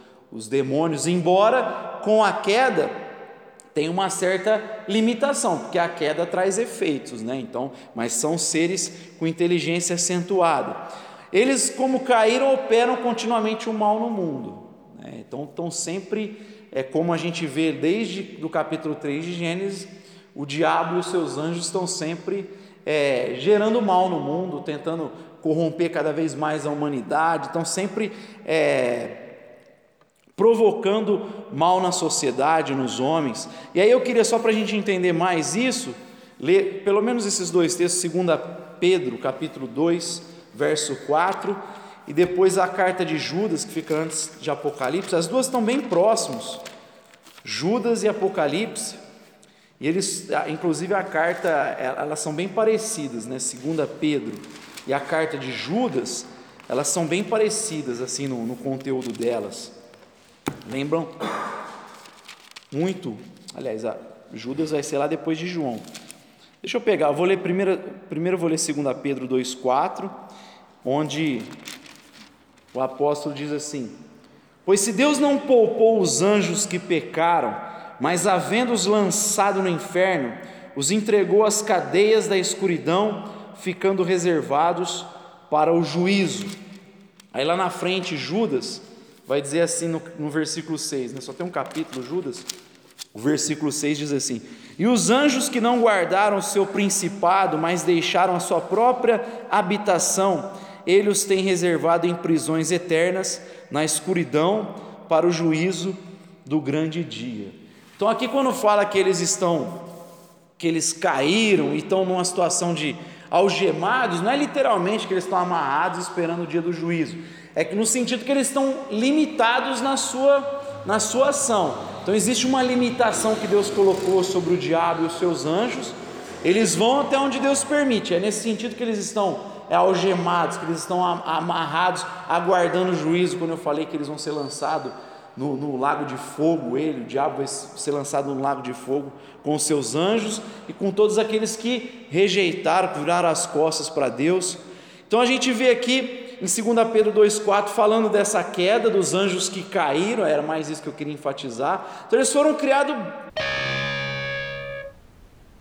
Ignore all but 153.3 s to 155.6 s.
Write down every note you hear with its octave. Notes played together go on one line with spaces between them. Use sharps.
C#5 D#5